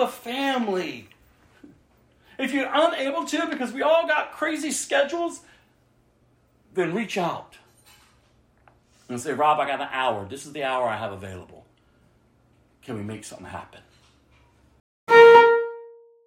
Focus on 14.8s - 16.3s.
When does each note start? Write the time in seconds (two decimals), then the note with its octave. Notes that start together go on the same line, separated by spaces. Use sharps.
15.10 A#4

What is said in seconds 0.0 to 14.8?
a family. If you're unable to, because we all got crazy schedules, then reach out and say, Rob, I got an hour. This is the hour I have available. Can we make something happen?